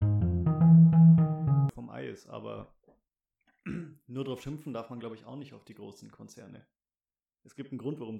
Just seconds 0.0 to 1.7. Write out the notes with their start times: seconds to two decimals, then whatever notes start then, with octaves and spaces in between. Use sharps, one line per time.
0.02 G#2
0.21 F2
0.46 D#3
0.61 E3
0.93 E3
1.18 D#3
1.47 C#3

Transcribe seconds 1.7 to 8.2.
vom Ei ist, aber nur drauf schimpfen darf man, glaube ich, auch nicht auf die großen Konzerne. Es gibt einen Grund, warum